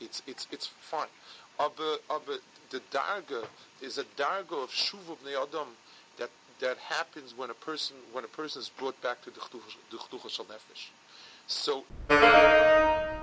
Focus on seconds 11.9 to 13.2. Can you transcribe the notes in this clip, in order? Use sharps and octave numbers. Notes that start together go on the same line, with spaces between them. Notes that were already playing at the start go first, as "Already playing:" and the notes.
D3
A#3
D#4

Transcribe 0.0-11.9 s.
it's, it's, it's fine. Aber the darga is a darga of shuv bnei adam that, that happens when a person, when a person is brought back to the Ktucha Shal Nefesh. So